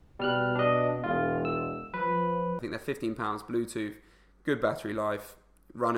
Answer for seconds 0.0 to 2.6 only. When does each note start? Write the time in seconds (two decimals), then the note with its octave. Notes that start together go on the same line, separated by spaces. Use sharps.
0.19 B2 G3 F6 F#6
0.55 D4 D#5
1.04 E1 F4
1.45 E6
1.94 F3 B4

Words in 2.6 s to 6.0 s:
think they're fifteen pounds Bluetooth. Good battery life run